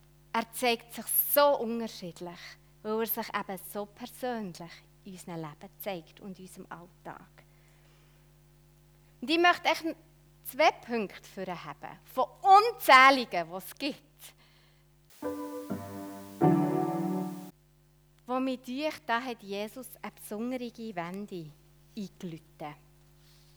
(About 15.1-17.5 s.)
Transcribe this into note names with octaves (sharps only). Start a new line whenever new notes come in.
D4 B4
G2
D3 E3 F#3 D4